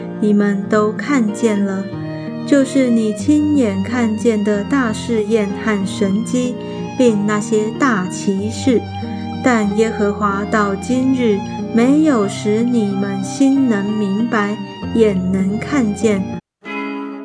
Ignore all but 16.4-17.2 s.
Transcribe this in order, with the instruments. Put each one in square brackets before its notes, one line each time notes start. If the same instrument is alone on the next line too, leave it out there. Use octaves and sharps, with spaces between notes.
[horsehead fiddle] G#3 C#4 [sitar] A3 E4 G#4